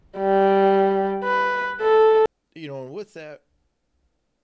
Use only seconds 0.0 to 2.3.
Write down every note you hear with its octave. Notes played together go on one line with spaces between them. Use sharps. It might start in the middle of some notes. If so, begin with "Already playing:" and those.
G3
B4
A4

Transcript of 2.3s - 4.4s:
you know, with that,